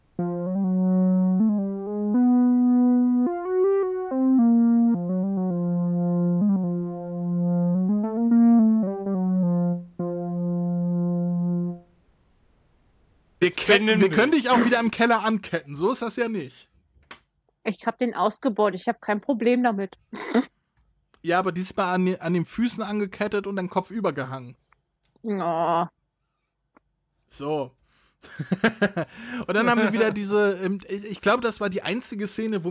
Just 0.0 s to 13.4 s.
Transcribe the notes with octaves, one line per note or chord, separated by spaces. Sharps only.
F3
F#3
G3
F#3
A3
G#3
G3
G#3
B3
F4
F#4
G4
F#4
C4
A#3
F3
F#3
G3
F#3
F3
G#3
G3
F#3
F3
F#3
G#3
A3
A#3
A#3
A3
F#3
G3
G3
F#3
F3
F3